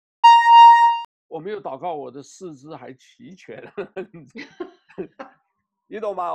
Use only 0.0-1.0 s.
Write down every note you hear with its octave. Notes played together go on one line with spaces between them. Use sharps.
A#5